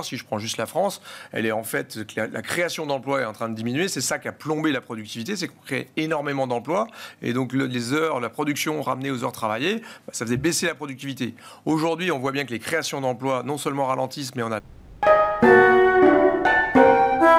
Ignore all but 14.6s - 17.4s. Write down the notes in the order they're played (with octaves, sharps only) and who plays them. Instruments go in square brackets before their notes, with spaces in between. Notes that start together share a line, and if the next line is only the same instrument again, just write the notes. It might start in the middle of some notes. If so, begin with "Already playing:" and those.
[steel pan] D#5 G#5
[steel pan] A#3 A5 [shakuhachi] F#4
[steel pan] D4 E4
F#5 A5
[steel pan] C4 A#4 F#5 [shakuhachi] G5
[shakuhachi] E4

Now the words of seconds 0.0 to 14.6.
Si je prends juste la France, elle est en fait, la, création d'emplois est en train de diminuer. C'est ça qui a plombé la productivité, c'est qu'on crée énormément d'emplois. Et donc, les heures, la production ramenée aux heures travaillées, bah, ça faisait baisser la productivité. Aujourd'hui, on voit bien que les créations d'emplois, non seulement ralentissent, mais on a un